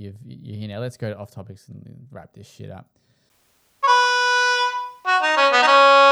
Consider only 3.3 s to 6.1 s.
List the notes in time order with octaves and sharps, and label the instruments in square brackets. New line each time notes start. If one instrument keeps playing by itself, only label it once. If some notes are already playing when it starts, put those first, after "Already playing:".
[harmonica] C#5
B4
F#4
D#4
C#4
B3
D#4
C#4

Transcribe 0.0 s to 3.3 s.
You've you're here now. Let's go to off topics and wrap this shit up.